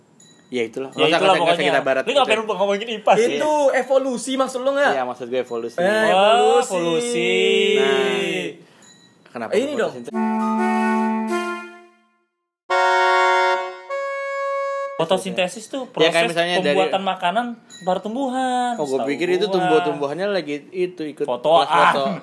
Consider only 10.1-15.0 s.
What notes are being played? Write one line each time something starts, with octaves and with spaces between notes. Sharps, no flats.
A3 F#4
D#6
F#4
F4
F#4 C#5 F5 A#5 C6
C#5